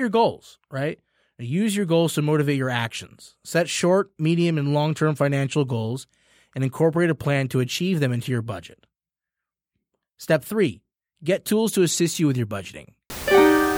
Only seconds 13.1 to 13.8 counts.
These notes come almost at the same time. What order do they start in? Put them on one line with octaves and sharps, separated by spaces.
D5 G4 F#5 D#4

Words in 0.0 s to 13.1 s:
your goals, right? Use your goals to motivate your actions. Set short, medium, and long term financial goals and incorporate a plan to achieve them into your budget. Step three, get tools to assist you with your budgeting.